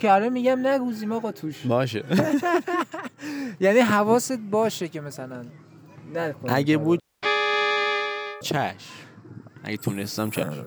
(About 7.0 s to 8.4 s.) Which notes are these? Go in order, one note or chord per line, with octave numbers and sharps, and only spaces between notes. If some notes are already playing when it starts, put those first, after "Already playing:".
G#4 D5